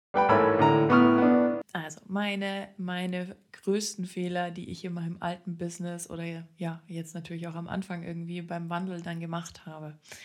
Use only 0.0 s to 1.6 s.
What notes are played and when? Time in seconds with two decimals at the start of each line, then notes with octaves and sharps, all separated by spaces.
0.14 G3 B4 G5 B5
0.29 A1 G#2 A4 A#4 C#5 B5
0.59 A2 D3 A#5
0.89 A2 B3 E4 C#6 D#6 F6
1.18 B3 D4